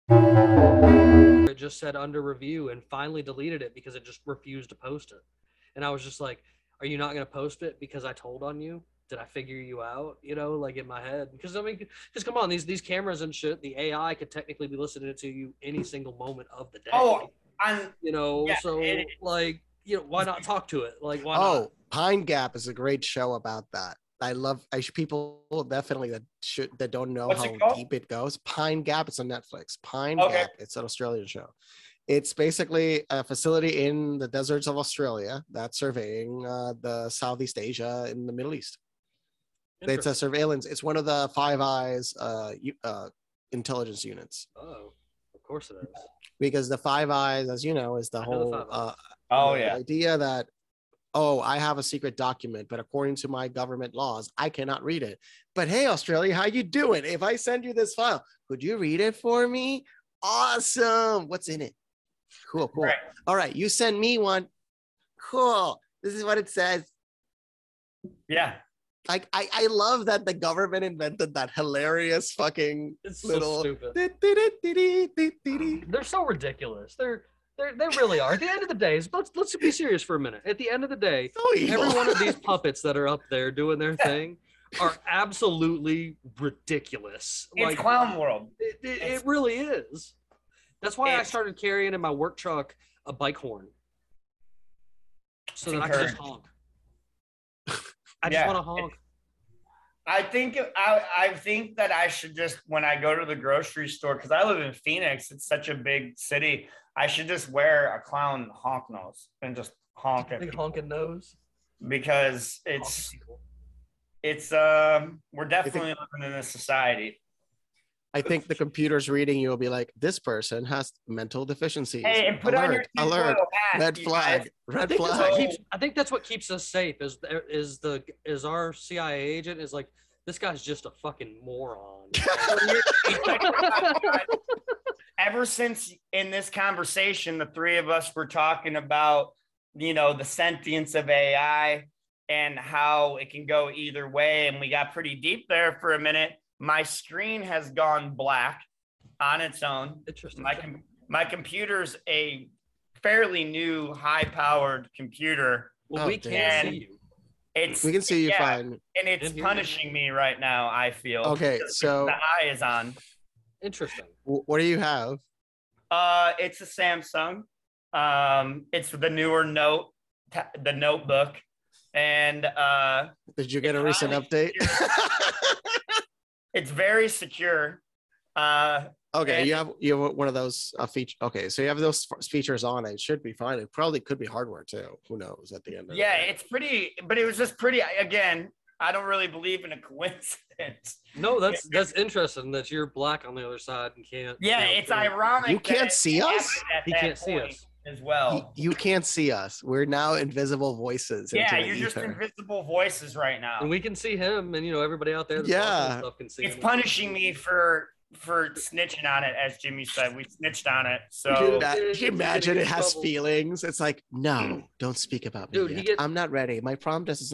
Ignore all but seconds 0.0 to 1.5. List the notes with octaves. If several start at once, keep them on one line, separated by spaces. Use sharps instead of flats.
A#2 E4
A2
G2
F2
F2
E2 E4
E2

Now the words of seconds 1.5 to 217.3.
it just said under review, and finally deleted it because it just refused to post it, and I was just like, are you not going to post it because I told on you? Did I figure you out? You know, like in my head, because I mean, because come on, these these cameras and shit, the AI could technically be listening to you any single moment of the day. Oh, on you know, Yeah, so it- like, you know, why not talk to it? Like, why Oh, not? Pine Gap is a great show about that. I love I should, people definitely that should that don't know What's how it deep it goes. Pine Gap. It's on Netflix. Pine Okay. Gap. It's an Australian show. It's basically a facility in the deserts of Australia that's surveying uh, the Southeast Asia in the Middle East. It's a surveillance. It's one of the Five Eyes uh, uh, intelligence units. Oh, of course it is. because the Five Eyes, as you know, is the I know the whole uh, Oh the yeah. idea that oh i have a secret document but according to my government laws i cannot read it. But hey australia how you doing? If i send you this file could you read it for me? Awesome. What's in it? Cool cool. Right. all right you send me one. Cool. This is what it says. Yeah. Like I, I love that the government invented that hilarious fucking It's so little stupid. They're They're so ridiculous. They're they they really are. At the end of the day, let's let's be serious for a minute. At the end of the day, oh, so every one of these puppets that are up there doing their thing are absolutely ridiculous. It's Like clown world. it, it, it really is. That's why I started carrying in my work truck a bike horn, so that I can just honk. I just Yeah, want to honk. I think I I think that I should just when I go to the grocery store because I live in Phoenix, it's such a big city. I should just wear a clown honk nose and just honk at Big honking nose. because it's it's um we're definitely living in a society. I think the computer's reading you will be like, this person has mental deficiencies. Hey, and put on your alert, hat, red you flag, guys. Red think, that's flag. keeps, I think that's what keeps us safe. Is is the is our CIA agent is like this guy's just a fucking moron. ever since in this conversation, the three of us were talking about, you know, the sentience of AI and how it can go either way. And we got pretty deep there for a minute. My screen has gone black on its own. Interesting. My, com- my computer's a fairly new, high powered computer. well, Oh, we can't see you. It's we can see you yeah, fine. and it's In here. punishing me right now. I feel Okay, so- the eye is on. Interesting. What do you have? Uh, it's a Samsung. Um, it's the newer Note, ta- the notebook, and uh, Did you get a recent update? it's very secure. Uh, okay, And- you have you have one of those uh, feature. Okay, so you have those f- features on. It should be fine. It probably could be hardware too. Who knows? At the end. Of the yeah, day. it's pretty, but it was just pretty. Again, I don't really believe in a coincidence. No, that's that's interesting that you're black on the other side and can't. Yeah, you know, it's ironic. You that can't see us? happened at He can't see us. As well. You, you can't see us. We're now invisible voices. yeah, you're just invisible voices right now. And we can see him, and you know everybody out there. Yeah. watching stuff can see. it's him. punishing me for for snitching on it, as Jimmy said. We snitched on it. So Dude, that- can you imagine it has trouble. feelings? It's like, no, don't speak about me. Dude, gets- I'm not ready. My prom test is